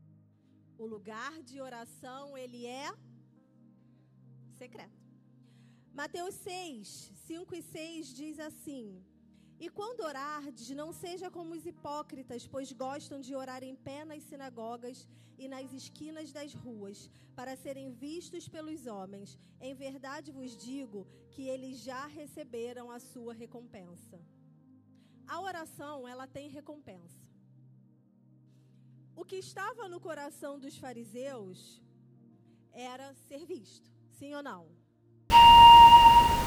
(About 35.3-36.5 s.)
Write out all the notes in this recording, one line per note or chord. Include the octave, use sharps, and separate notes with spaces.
A#5